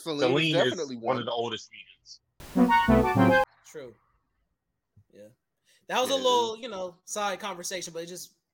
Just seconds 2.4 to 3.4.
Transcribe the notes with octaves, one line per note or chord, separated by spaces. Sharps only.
F#3 A#3 B3
A#5 C#6 F#6
C2 A3 B3
F#4 A5 D6
A2 C#3 F#3 C4 F4 G5
C5 G#5 G6